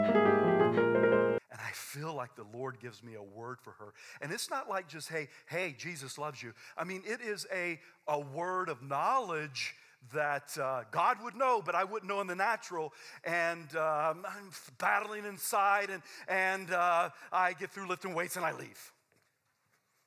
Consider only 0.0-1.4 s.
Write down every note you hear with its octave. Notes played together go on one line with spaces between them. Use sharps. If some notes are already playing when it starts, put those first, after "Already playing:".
Already playing: G#2 G3 E5
A#3
G#4
G#2 G4
F3 G4
A#2 G#4
A#2 A#4
G#3 C5
A#4
G#3 C5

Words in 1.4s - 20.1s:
and I feel like the Lord gives me a word for her. And it's not like just, hey, hey, Jesus loves you. I mean, it is a, a word of knowledge that uh, God would know, but I wouldn't know in the natural. And uh, I'm battling inside, and, and uh, I get through lifting weights and I leave.